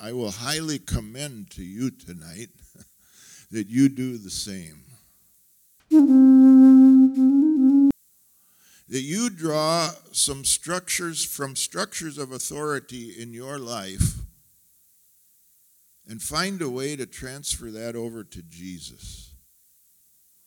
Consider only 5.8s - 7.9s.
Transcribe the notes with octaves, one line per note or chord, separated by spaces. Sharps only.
D#4
C#4
C4
C4
C#4
D#4
C4
C#4